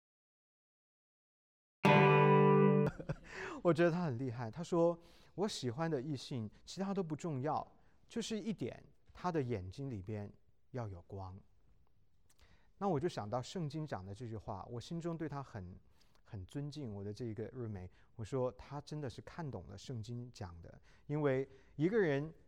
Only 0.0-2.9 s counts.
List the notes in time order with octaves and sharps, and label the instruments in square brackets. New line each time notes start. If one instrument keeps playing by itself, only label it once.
[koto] D3 [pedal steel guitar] G3 B4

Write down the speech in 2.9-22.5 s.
我觉得他很厉害。他说：“我喜欢的异性，其他都不重要，就是一点，他的眼睛里边要有光。”那我就想到圣经讲的这句话，我心中对他很很尊敬。我的这个日美，我说他真的是看懂了圣经讲的，因为一个人